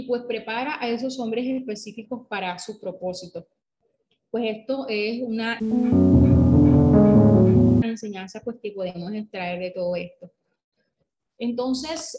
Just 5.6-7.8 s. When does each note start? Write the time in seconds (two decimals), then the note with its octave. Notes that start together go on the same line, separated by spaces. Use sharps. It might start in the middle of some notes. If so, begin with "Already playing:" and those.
Already playing: A3
5.71 B3
5.92 F#2
6.12 E1
6.32 E2
6.52 D3
6.72 D3
6.93 G#3
7.14 A2
7.33 F#3
7.54 E2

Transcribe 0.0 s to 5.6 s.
pues prepara a esos hombres específicos para su propósito. Pues esto es una